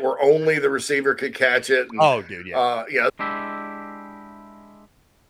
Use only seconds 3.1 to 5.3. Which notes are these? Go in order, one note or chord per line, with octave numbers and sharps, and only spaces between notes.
G#3 D4 E4 G4 E5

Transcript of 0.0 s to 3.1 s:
where only the receiver could catch it. And, oh, dude, yeah, uh, yeah.